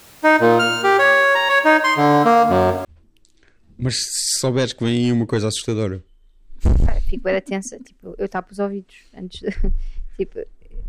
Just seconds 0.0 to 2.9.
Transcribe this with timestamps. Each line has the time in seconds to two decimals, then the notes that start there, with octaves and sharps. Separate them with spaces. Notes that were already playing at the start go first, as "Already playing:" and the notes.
0.24 D#4
0.41 A#2
0.59 F6
0.84 G4
0.99 C#5
1.35 A#5
1.49 C#5
1.65 D#4
1.84 C6
1.97 D3
2.25 A#3
2.50 F#2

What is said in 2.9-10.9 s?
Mas se souberes que vem aí uma coisa assustadora. Pá, Fico bem tensa. Tipo, eu tapo os ouvidos antes de. tipo,